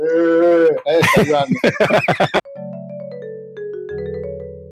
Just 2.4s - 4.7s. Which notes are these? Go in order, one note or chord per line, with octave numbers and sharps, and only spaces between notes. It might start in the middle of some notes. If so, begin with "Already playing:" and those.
C#5
C#3 F#3 A3 D5
E5
D5
C#5
B4
A4
G#4
F#4
E2 D3 F#3 G#4
B4
A4
B4
C#5
B4